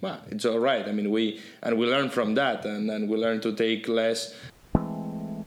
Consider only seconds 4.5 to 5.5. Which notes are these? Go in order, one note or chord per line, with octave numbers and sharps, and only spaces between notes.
E3 G#3 A3 C4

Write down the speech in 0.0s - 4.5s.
Well, it's all right. I mean, we and we learn from that, and, and we learn to take less